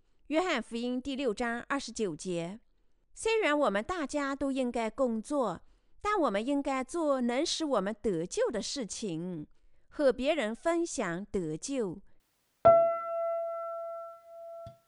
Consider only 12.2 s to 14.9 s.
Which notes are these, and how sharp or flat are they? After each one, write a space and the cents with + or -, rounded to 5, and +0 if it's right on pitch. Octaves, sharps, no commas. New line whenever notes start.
E5 +30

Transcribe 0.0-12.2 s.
约翰福音第六章二十九节。虽然我们大家都应该工作。但我们应该做能使我们得救的事情，和别人分享得救。